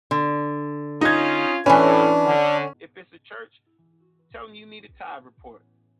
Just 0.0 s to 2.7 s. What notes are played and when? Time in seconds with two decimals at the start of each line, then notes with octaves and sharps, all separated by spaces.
0.11 D3
1.01 C#4 D#4 F4 G#6
1.66 A2 E3 C#4 D4 B4
2.24 D3